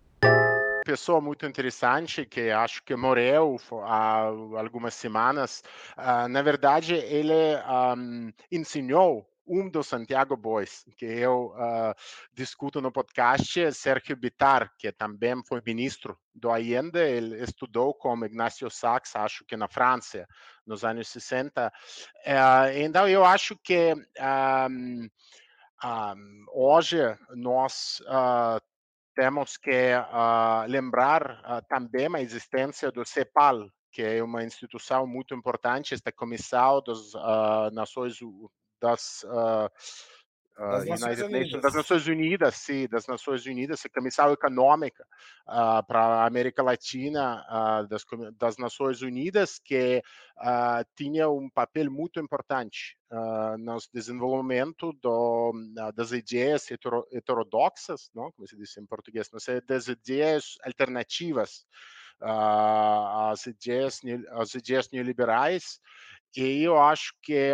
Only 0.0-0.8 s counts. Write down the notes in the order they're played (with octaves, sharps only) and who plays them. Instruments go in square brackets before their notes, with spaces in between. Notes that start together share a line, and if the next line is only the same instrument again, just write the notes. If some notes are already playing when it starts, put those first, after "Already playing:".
[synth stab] A#2 G4 [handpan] G#4 C5 E5 [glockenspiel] A6